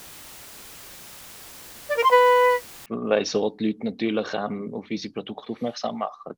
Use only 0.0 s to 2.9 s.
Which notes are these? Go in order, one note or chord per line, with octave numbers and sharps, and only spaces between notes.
D5
A#4
C6
B4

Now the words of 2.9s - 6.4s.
weil so die Leute natürlich ähm, auf unsere Produkte aufmerksam machen.